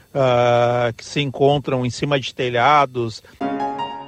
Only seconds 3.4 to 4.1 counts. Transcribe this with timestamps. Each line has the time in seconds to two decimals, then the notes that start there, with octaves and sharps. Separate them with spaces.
3.41 C#3 G#3 C#4 F5
3.60 G#5
3.79 A#5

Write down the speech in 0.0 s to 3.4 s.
uh, que se encontram em cima de telhados,